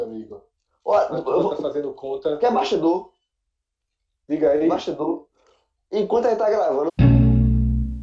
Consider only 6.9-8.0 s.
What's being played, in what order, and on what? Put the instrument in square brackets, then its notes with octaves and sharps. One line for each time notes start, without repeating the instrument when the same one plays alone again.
[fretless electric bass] B1 B2 A3 C#4